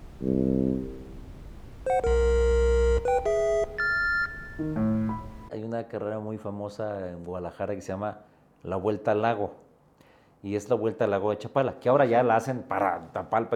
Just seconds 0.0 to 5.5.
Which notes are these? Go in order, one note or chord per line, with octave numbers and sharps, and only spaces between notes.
C2
C5 F#5
B1 A#4
B4 G5
G#4 E5
F6 A6
D#3
A2
B5